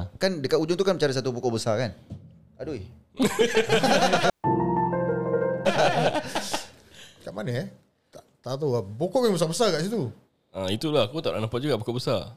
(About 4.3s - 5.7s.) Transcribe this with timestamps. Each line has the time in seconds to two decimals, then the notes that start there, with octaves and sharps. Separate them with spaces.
4.44 C2 C3 F3 A#3 F4 A5
4.60 A#5
4.76 A5
4.93 C5
5.08 A#4
5.26 C5
5.33 A#4
5.41 C5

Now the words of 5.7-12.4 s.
Kat mana eh? Tak, tak tahu lah. Pokok memang besar-besar kat situ. Ah itulah aku tak nak nampak juga pokok besar.